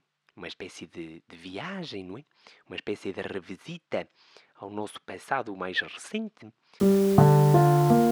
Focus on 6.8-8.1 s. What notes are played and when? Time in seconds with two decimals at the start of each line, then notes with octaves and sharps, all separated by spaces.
6.81 G3
7.18 D3
7.54 F4
7.90 A#3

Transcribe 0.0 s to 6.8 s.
uma espécie de, de viagem, não é? Uma espécie de revisita ao nosso passado mais recente